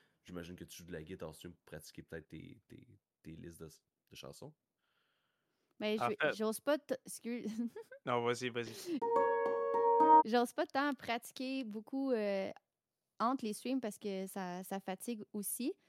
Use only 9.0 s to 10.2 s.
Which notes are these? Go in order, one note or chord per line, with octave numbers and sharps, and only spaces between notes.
A#4
C#5
C#6
A#4
D#4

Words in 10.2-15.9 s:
J'ose pas tant pratiquer beaucoup euh, entre les streams parce que ça, ça fatigue aussi.